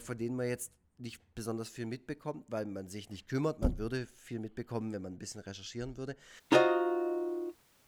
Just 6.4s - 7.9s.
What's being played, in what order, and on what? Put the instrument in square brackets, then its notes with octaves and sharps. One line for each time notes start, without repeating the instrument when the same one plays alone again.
[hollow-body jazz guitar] D#4 F4 F#4 C5 D#5